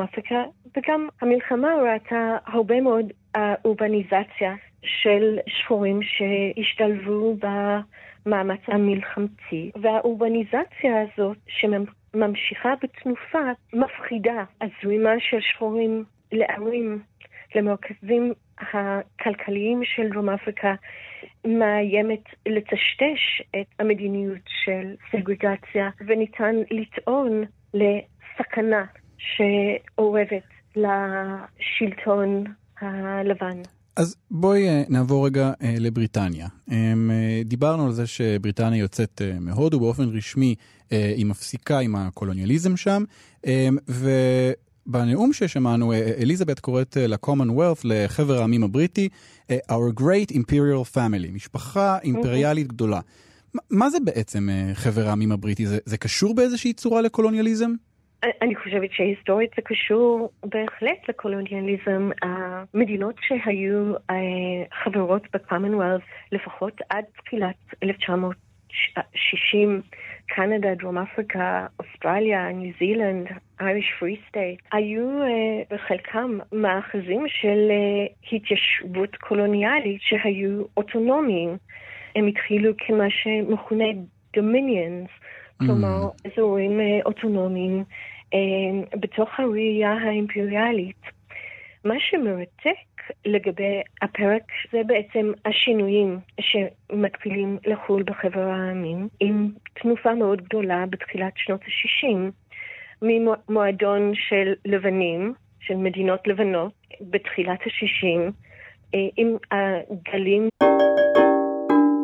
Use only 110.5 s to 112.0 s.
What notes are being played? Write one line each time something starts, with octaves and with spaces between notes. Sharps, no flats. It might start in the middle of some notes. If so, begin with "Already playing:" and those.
C#4 E4 G4 A#4 D5
D5
D5
C#4 E4 G4 A#4 D5
D4 F#4 A#4